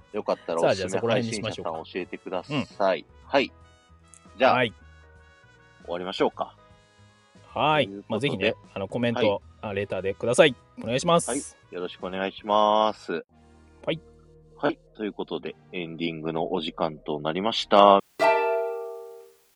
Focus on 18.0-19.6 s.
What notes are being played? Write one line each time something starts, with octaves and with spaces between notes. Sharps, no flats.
G4 A#4 E5 G5 A5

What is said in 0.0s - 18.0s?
よかったらおすすめ配信者さん教えてください。はい。じゃあ、はい。終わりましょうか。はい。まあ、ぜひね、あの、コメント、はいあレターでください。お願いします。はいよろしくお願いします。はい。はい。ということで、エンディングのお時間となりました。